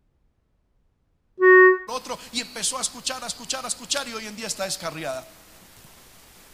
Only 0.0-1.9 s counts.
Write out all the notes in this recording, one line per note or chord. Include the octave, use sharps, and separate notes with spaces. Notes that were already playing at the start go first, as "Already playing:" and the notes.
F#4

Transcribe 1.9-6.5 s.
lo otro y empezó a escuchar, a escuchar, a escuchar y hoy en día está descarriada.